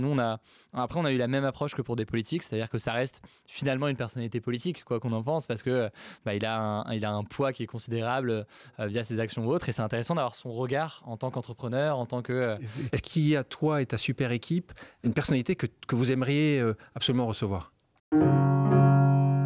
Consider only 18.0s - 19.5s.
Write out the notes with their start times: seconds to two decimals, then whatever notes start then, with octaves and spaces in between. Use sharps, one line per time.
18.12 D#3
18.21 C#3 F#3
18.65 G#3
18.71 C#3 F#3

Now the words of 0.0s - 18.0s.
Nous, on a après, on a eu la même approche que pour des politiques, c'est-à-dire que ça reste finalement une personnalité politique, quoi qu'on en pense, parce que bah, il a un, il a un poids qui est considérable euh, via ses actions ou autres, et c'est intéressant d'avoir son regard en tant qu'entrepreneur, en tant que. Est-ce qu'il y a toi et ta super équipe une personnalité que, que vous aimeriez absolument recevoir?